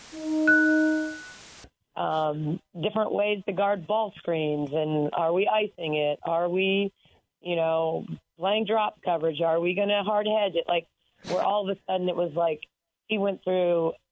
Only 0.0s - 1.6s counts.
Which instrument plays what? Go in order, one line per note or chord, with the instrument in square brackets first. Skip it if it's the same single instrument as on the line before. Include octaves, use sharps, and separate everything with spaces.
[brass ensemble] D#4
[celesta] F#6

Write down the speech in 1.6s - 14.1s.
um, different ways to guard ball screens. And are we icing it? Are we, you know, playing drop coverage? Are we going to hard hedge it? Like, where all of a sudden it was like he went through